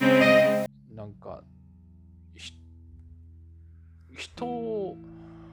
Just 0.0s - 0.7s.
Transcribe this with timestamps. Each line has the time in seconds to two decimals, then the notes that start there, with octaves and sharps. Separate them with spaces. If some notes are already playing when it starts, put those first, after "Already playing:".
Already playing: C#3 G#3 C4
0.21 D#5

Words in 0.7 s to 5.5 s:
なんか人を